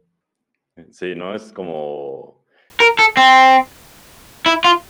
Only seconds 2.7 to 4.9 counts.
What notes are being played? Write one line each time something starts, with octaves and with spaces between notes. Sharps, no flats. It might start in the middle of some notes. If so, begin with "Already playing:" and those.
A#4
A4
C4
E4
F4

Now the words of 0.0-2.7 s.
Sí, ¿no? Es como,